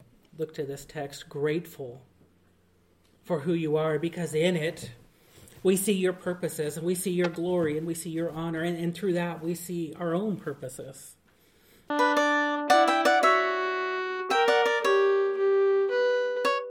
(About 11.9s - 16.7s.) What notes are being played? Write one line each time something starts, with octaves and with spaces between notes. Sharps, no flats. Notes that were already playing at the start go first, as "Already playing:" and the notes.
Already playing: D4
B4
D5
E4 D5 F#5
E5 G5
D5 F#5
F#4 C#5 E5
A#4 E5 G5
D5 F#5
D5
G4 C#5
G4
B4
C#5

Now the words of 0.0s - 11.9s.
look to this text grateful for who you are because in it we see your purposes and we see your glory and we see your honor and, and through that we see our own purposes.